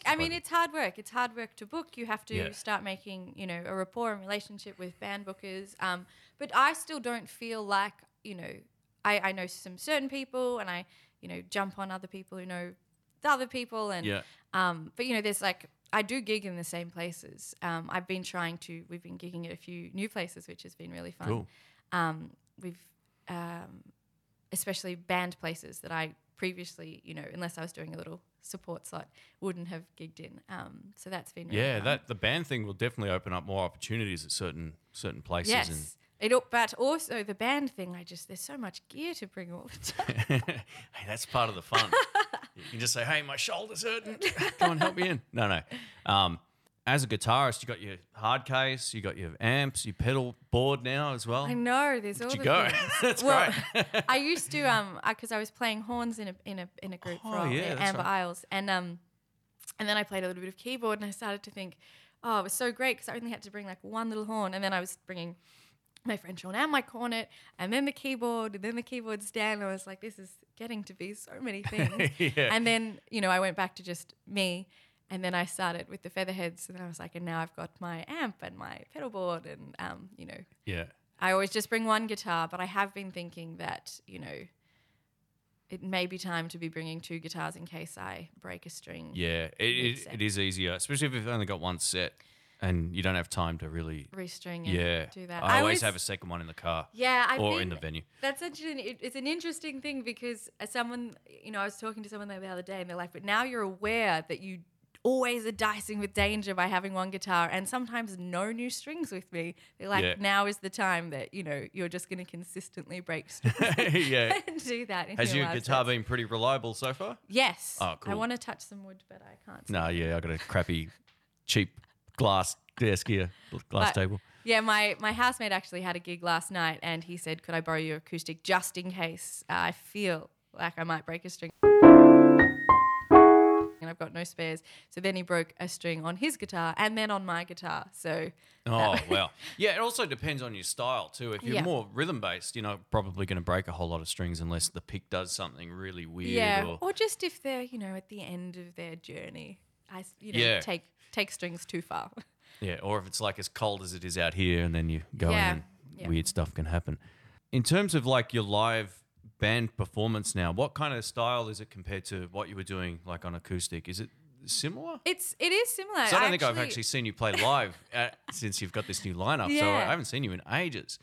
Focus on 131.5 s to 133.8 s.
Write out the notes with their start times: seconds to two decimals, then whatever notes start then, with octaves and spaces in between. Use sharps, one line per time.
131.63 G#4
131.82 D3 C4 D4 E4 F4 C5
132.39 A#6
132.69 C6
133.11 E4 G#4 F#5 C#6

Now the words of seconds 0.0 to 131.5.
I mean, it's hard work. It's hard work to book. You have to Yeah. start making, you know, a rapport and relationship with band bookers. Um, but I still don't feel like, you know, I, I know some certain people, and I, you know, jump on other people who know the other people, and Yeah. Um, but you know, there's like I do gig in the same places. Um, I've been trying to. We've been gigging at a few new places, which has been really fun. Cool. Um, we've um, especially band places that I previously, you know, unless I was doing a little support slot, wouldn't have gigged in. Um, so that's been really Yeah, fun. that the band thing will definitely open up more opportunities at certain certain places. yes. It, al- but also the band thing, I just there's so much gear to bring all the time. Hey, that's part of the fun. you can just say, "Hey, my shoulder's hurting. Come on, help me in." No, no. Um, as a guitarist, you got your hard case, you got your amps, your pedal board now as well. I know there's all you the go. things. That's well, I used to um because I was playing horns in a in a in a group Oh, for a yeah, Amber right. Isles, and um and then I played a little bit of keyboard, and I started to think, oh, it was so great because I only had to bring like one little horn, and then I was bringing my French horn and my cornet, and then the keyboard, and then the keyboard stand. And I was like, this is getting to be so many things. Yeah. And then you know I went back to just me. And then I started with the featherheads, and I was like, and now I've got my amp and my pedal board, and um, you know, yeah. I always just bring one guitar, but I have been thinking that, you know, it may be time to be bringing two guitars in case I break a string. Yeah, it, it, it is easier, especially if you've only got one set and you don't have time to really. Restring and Yeah, do that. I, always have a second one in the car. Yeah, I or in the venue. That's it- it's an interesting thing because as someone you know I was talking to someone the other day and they're like, but now you're aware that you always are dicing with danger by having one guitar and sometimes no new strings with me. They're like, Yeah. now is the time that you know you're just going to consistently break strings yeah. and do that. Has your live guitar been pretty reliable so far? Yes. Oh, cool. I want to touch some wood, but I can't. No, yeah, I got a crappy, cheap glass desk here, glass But- table. Yeah, my, my housemate actually had a gig last night and he said, Could I borrow your acoustic just in case uh, I feel like I might break a string